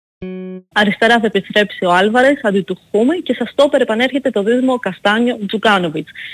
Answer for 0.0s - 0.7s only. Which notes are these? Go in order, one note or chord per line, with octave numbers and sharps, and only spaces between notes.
F#3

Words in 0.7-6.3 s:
Αριστερά θα επιστρέψει ο Άλβαρες αντί του Χούμη και στα στόπερ επανέρχεται το δίδυμο Καστάνιο Τζουκάνοβιτς.